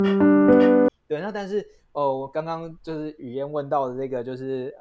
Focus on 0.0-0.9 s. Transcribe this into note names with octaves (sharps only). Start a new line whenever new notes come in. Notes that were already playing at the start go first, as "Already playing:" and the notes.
Already playing: G3
D4
B3